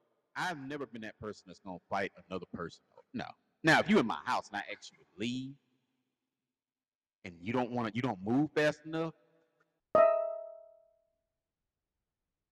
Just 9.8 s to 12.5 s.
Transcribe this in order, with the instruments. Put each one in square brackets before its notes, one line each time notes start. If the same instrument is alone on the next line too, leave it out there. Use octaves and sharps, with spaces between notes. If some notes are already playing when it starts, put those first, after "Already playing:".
[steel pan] D#5 E5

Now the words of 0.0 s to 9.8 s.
I've never been that person that's gonna fight another person. No. Now, if you in my house and I ask you to leave, and you don't want to, you don't move fast enough,